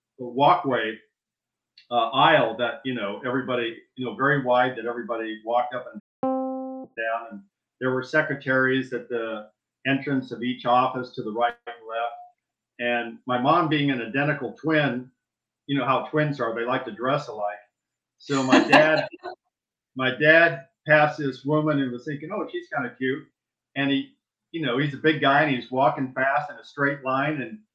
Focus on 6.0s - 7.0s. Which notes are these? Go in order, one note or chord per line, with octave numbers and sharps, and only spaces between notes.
C4